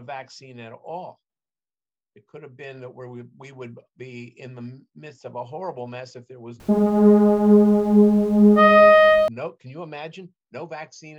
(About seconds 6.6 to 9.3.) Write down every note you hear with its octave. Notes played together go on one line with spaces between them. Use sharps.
G#3
D#5